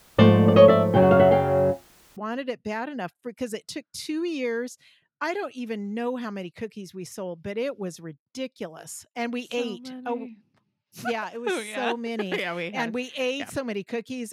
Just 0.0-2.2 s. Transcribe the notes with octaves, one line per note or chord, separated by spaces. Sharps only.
G#2 F3 A3 C5 D5
D5
C#5 D#5
D5 E5
F#2 C#3 F#3 G5
F#5
F5
E5 F#5
F5 G5